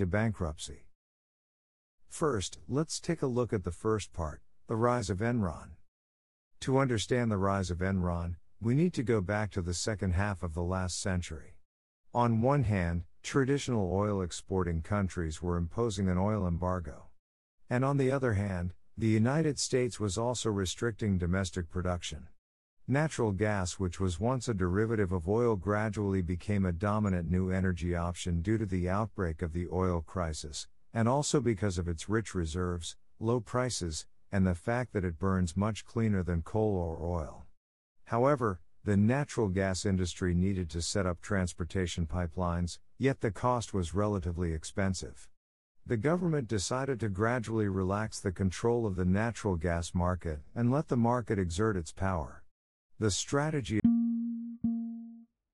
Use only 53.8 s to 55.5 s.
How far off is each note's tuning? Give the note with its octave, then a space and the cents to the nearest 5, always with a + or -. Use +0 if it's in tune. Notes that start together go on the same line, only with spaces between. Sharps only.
A#3 -5
A#3 -20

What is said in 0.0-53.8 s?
bankruptcy. First, let's take a look at the first part, the rise of Enron. To understand the rise of Enron, we need to go back to the second half of the last century. On one hand, traditional oil exporting countries were imposing an oil embargo. And on the other hand, the United States was also restricting domestic production. Natural gas, which was once a derivative of oil, gradually became a dominant new energy option due to the outbreak of the oil crisis, and also because of its rich reserves, low prices, and the fact that it burns much cleaner than coal or oil. However, the natural gas industry needed to set up transportation pipelines, yet the cost was relatively expensive. The government decided to gradually relax the control of the natural gas market and let the market exert its power. The strategy